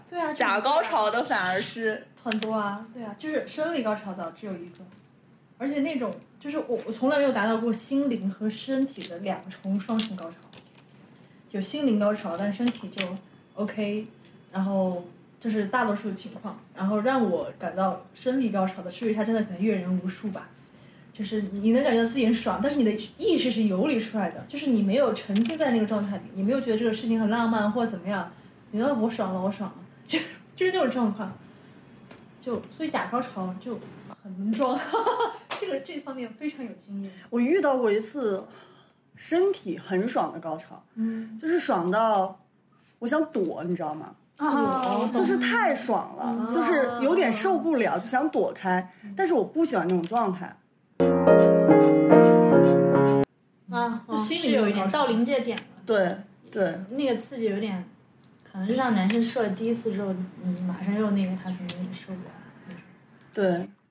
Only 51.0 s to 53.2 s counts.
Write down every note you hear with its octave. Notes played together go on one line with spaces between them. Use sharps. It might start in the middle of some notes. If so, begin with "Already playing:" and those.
Already playing: F2 F3 C#4 A#4
F3 G#3 C#4 A#4 D#5
D#3 C#4 G#4
F3 A#3 D#4 A#4
C#3 F3 C#4 F4
C#3 G#3 C#4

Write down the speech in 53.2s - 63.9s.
啊，哦心里是有一点到临界点了，对对，那个刺激有点，可能就像男生射了第一次之后，你马上又那个，他肯定也受不了那种。对，